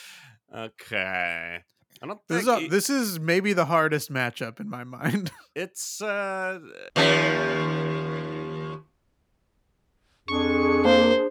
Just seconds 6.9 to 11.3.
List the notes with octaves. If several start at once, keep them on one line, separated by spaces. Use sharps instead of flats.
D#2 F3 C#4
F2 D4 G#4 C#6
A#3 C5